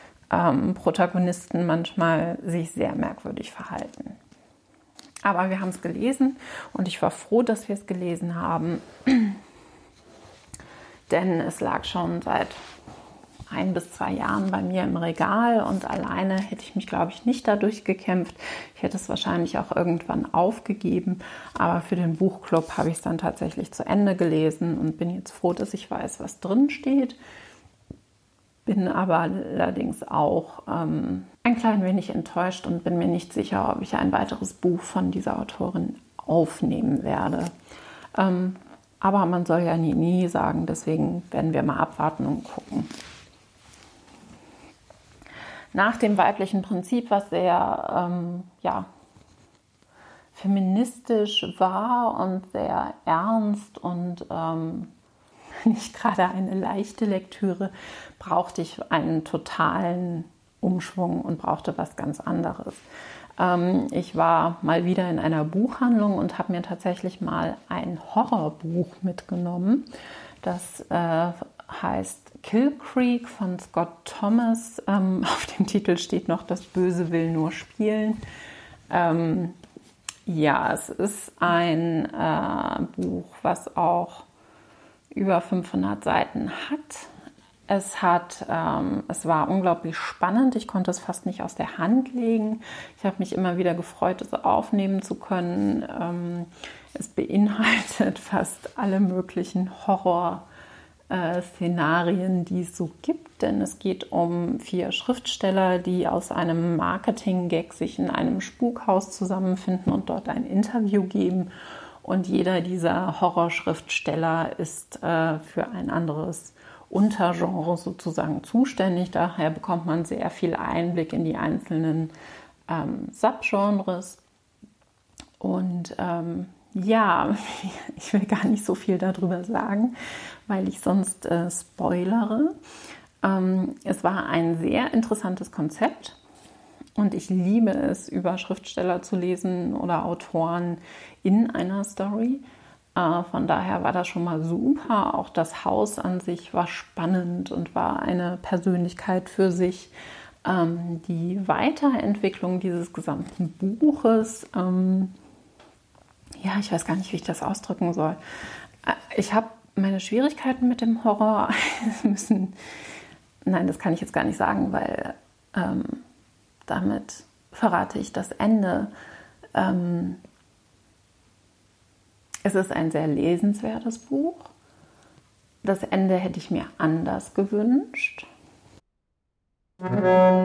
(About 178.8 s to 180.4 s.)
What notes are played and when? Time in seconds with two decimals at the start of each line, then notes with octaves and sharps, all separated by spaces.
179.82 F#3
179.88 B2
179.95 G#3
180.01 F#3